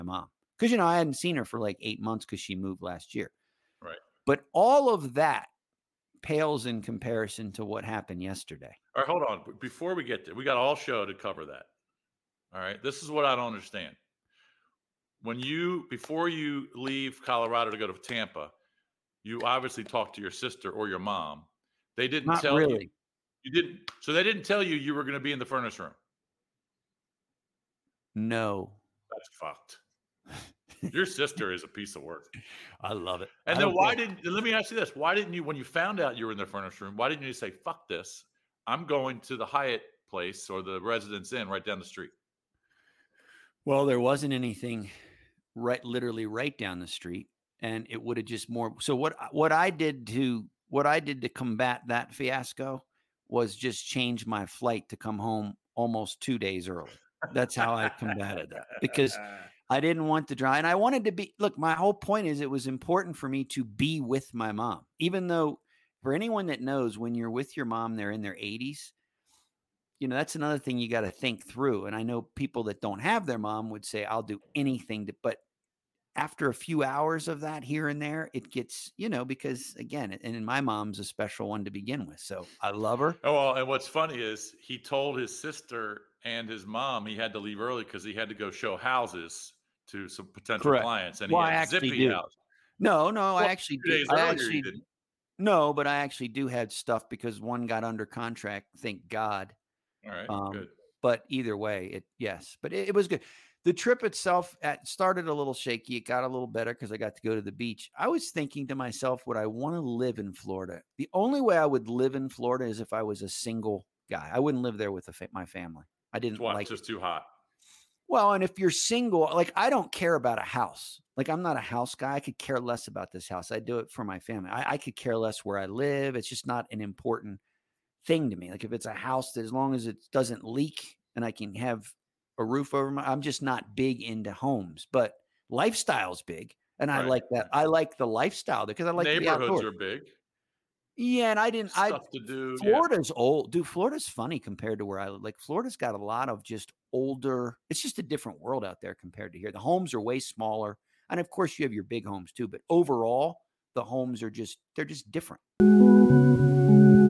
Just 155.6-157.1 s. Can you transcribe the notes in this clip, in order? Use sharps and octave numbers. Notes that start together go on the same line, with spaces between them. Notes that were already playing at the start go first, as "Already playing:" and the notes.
Already playing: G#3 F#4
B3
C#3
C#3
G#3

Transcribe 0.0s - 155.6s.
mom because you know I hadn't seen her for like eight months because she moved last year. Right. But all of that pales in comparison to what happened yesterday. All right, hold on. Before we get there, we got all show to cover that. All right. This is what I don't understand. When you before you leave Colorado to go to Tampa, you obviously talked to your sister or your mom. They didn't Not tell really. you. You didn't. So they didn't tell you you were going to be in the furnace room. No, That's fucked. Your sister is a piece of work. I love it. And I then why didn't let me ask you this? Why didn't you when you found out you were in the furnace room, why didn't you say, fuck this? I'm going to the Hyatt place or the residence inn right down the street. Well, there wasn't anything right literally right down the street and it would have just more so what what I did to what I did to combat that fiasco was just change my flight to come home almost 2 days early. That's how I combated that because I didn't want to drive and I wanted to be look my whole point is it was important for me to be with my mom. Even though for anyone that knows when you're with your mom they're in their 80s you know that's another thing you got to think through. And i know people that don't have their mom would say i'll do anything to but after a few hours of that here and there it gets you know because again and my mom's a special one to begin with so i love her. Oh, well, and what's funny is he told his sister and his mom he had to leave early because he had to go show houses to some potential Correct. clients, and Well, I actually zippy do. house. no no Well, i actually do I actually no but i actually do have stuff because one got under contract thank god All right, Um, good. but either way, it yes, but it, it was good. The trip itself at, started a little shaky. It got a little better because I got to go to the beach. I was thinking to myself, would I want to live in Florida? The only way I would live in Florida is if I was a single guy. I wouldn't live there with fa- my family. I didn't Why? like It's just too hot. Well, and if you're single, like I don't care about a house. Like I'm not a house guy. I could care less about this house. I do it for my family. I, I could care less where I live. It's just not an important thing to me. Like if it's a house that as long as it doesn't leak and I can have a roof over my, I'm just not big into homes. But lifestyle's big, and I like that. I like the lifestyle because I like Neighborhoods outdoors. are big. Yeah, and I didn't. I Stuff to do. yeah. Florida's old, dude. Florida's funny compared to where I live. Like Florida's got a lot of just older. It's just a different world out there compared to here. The homes are way smaller, and of course you have your big homes too. But overall, the homes are just they're just different.